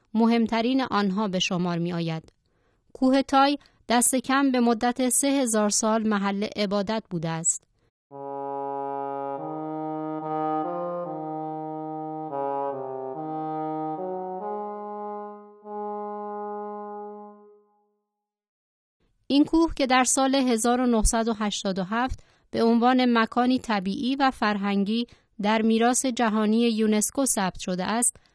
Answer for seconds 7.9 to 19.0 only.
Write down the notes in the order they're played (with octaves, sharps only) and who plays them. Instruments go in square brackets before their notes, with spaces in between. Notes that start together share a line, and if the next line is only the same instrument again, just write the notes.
[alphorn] C#3
D#3
D#3
F3
D#3
C#3
C3
D#3
F#3
G#3
G#3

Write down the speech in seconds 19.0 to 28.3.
این کوه که در سال 1987 به عنوان مکانی طبیعی و فرهنگی در میراث جهانی یونسکو ثبت شده است،